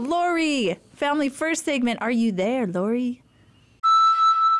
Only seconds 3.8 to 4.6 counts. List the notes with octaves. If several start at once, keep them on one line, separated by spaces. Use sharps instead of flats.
E6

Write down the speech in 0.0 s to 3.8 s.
Lori, Family First segment. Are you there, Lori?